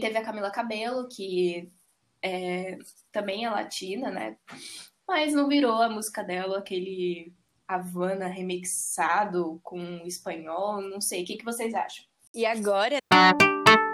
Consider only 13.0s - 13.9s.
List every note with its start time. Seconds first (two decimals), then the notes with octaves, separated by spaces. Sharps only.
13.12 F#3 D4
13.40 G4
13.67 A3 A4